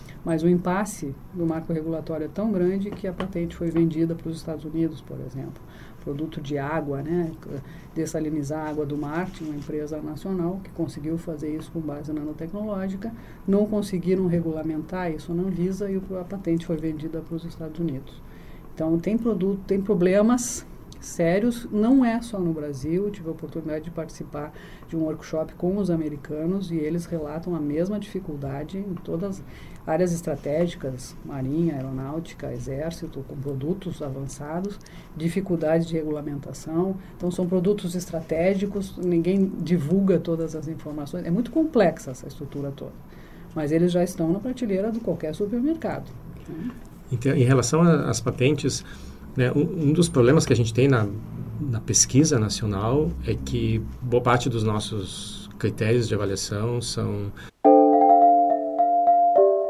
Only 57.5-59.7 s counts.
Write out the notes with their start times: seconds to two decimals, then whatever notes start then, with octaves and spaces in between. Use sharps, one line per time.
57.65 D4 A4 C5 E5 G5
57.93 F5
58.01 G5
58.09 F5
58.22 F5
58.50 E5
58.79 F5
59.07 F5
59.36 G4 D5 E5